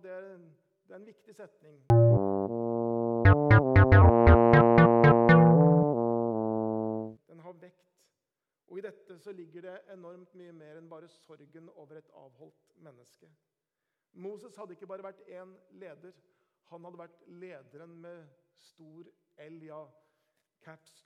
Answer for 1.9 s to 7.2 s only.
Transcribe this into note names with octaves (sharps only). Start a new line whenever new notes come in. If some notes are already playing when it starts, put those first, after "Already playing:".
Already playing: A#2
G2
A#2
G2 D3
A2
C3
G2
G2
F2 A#2
E2
D3
E3
D3
E3
D3
A#2
A2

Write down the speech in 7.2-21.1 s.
Den har vekt. Og I dette så ligger det enormt mye mer enn bare sorgen over et avholdt menneske. Moses hadde ikke bare vært én leder. Han hadde vært lederen med stor L, ja, caps